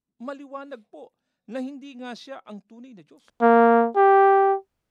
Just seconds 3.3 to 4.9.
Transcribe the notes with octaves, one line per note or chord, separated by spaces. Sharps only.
A#3
G4